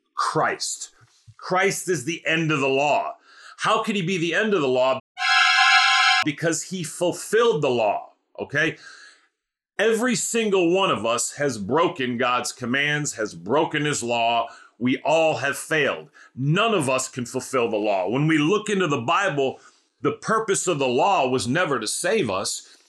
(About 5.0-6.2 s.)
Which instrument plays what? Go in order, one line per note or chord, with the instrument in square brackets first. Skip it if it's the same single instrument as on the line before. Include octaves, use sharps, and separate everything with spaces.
[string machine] F#5 G5 C6 E6 F6 G#6